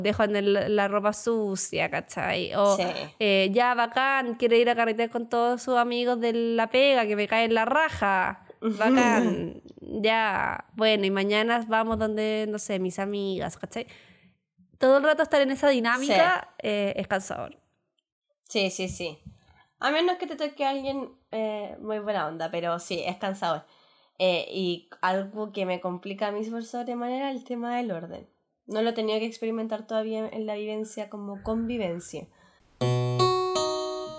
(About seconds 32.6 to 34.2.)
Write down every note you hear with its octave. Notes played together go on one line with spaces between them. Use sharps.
B2
F#4
D#4